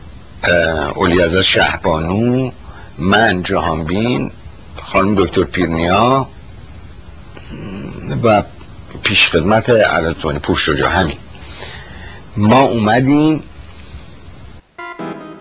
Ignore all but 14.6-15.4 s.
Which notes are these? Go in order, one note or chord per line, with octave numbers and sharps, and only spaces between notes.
F4 F5 B5 C6
E3 G3 G#3 B3 D#4 E4
D#4